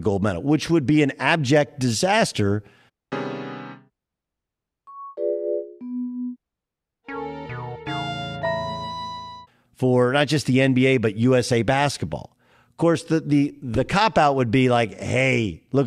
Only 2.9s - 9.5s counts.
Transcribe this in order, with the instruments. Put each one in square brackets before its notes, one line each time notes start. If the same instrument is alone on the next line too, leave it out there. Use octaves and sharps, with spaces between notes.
[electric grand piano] C3 D#3 G3 B3 C#4 G#4
[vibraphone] C#6
F4 G#4 B4 D5
B3
[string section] D#2 A4 A#4 [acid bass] C#4
[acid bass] B2
[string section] E2 A2 [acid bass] C#3 [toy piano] D#4 [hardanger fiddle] F5
[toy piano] E5 A#5 [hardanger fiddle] B5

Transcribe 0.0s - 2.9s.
a gold medal, which would be an abject disaster